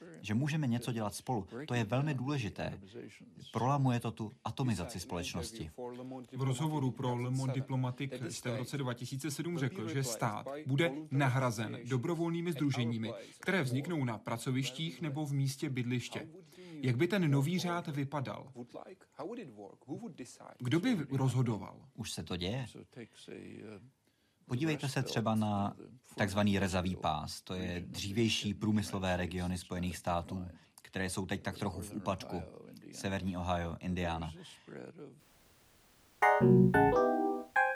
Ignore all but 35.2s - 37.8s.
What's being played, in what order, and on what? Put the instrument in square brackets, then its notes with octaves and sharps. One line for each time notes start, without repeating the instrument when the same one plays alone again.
[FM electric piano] G#4 D5 D#5 F#5 A#5 C6
C2 A#2 F#3
A1 C#3 G#3 F#5 A5
B3 D#4 E4 G4
C5 G5 G#5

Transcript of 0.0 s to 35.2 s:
že můžeme něco dělat spolu, to je velmi důležité. Prolamuje to tu atomizaci společnosti. V rozhovoru pro Le Monde Diplomatique jste v roce 2007 řekl, že stát bude nahrazen dobrovolnými združeními, které vzniknou na pracovištích nebo v místě bydliště. Jak by ten nový řád vypadal? Kdo by rozhodoval? Už se to děje. Podívejte se třeba na takzvaný rezavý pás. To je dřívější průmyslové regiony Spojených států, které jsou teď tak trochu v úpadku. Severní Ohio, Indiana.